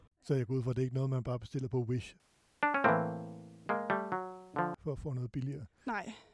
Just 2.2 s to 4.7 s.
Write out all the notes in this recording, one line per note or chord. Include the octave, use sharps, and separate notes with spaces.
D4
C#4
A2 E3 A#3 C4
G#3 A#3
G3 A3
F#3
D3 F3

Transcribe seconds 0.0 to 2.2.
Så jeg går ud fra, at det er ikke noget, man bare bestiller på Wish